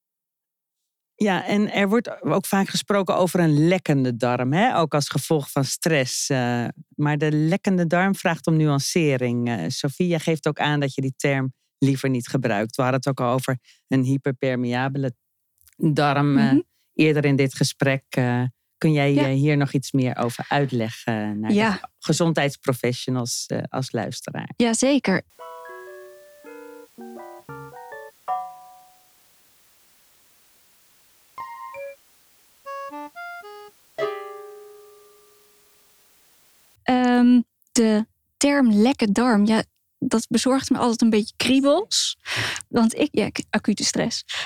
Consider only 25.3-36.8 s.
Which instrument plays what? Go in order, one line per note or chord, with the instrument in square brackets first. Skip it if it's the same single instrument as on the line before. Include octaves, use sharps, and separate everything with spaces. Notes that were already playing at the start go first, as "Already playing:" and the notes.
[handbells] B4 E5 B5 C#6 E6
F#4 G#6
D5
D4 A#4 B4
[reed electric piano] A#3 F#4 G5
F4 D5 D#5 F#5 G5 B5
D2 C#3 A#4 A5 D6 F6
B4 F#5 G5 A#5
A4 C#5 D5 A5 A6
[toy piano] C#5 E5 F#5 B5 D6
[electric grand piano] A#5 C6
[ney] C#5 [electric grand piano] D7
[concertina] C#5
D4
F5
G#4
[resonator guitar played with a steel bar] G4 G#4 D5 E5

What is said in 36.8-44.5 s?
Um, de term lekke darm, ja, dat bezorgt me altijd een beetje kriebels. Want ik, ja, acute stress.